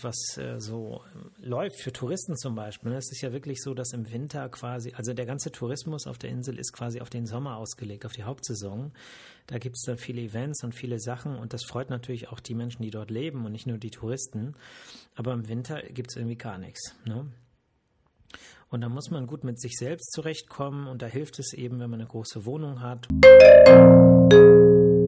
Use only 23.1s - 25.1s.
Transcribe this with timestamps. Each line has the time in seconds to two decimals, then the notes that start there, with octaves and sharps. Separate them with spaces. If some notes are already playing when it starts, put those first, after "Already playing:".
Already playing: D#2 D#3 G#3 C4
23.23 C5
23.40 D#5
23.45 D5
23.66 A#2 F3 C4 C5
24.31 G#4